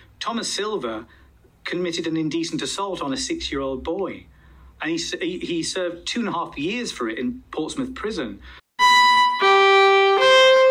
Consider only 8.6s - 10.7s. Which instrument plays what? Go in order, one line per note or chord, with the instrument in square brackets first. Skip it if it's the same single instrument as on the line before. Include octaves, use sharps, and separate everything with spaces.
[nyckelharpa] B5
G4
C5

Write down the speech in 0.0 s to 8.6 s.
Thomas Silver committed an indecent assault on a six-year-old boy, and he, he he served two and a half years for it in Portsmouth prison,